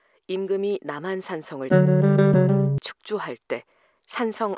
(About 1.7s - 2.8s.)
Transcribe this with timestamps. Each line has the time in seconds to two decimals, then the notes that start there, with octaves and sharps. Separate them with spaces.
1.71 D3 F#3
1.86 F#3
2.02 G3
2.18 G3
2.33 C#3 F#3
2.48 G3